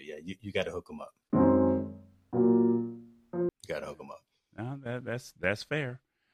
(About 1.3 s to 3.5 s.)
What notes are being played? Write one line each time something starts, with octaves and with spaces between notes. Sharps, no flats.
F#2 D#3 G#3 C4
A#2 F#3 A#3 F4
F3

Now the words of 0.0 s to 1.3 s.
Yeah, you, you got to hook them up.